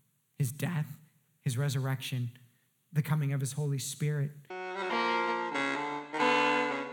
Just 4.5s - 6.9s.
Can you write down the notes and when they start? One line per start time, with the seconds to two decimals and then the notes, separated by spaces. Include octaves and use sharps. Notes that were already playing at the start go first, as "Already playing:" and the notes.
Already playing: F#3
4.76 G3
4.82 F#3
4.90 F3 A#3
5.51 D3
5.54 C#3
5.76 D3
6.13 D#3
6.18 D3 B3
6.71 C#3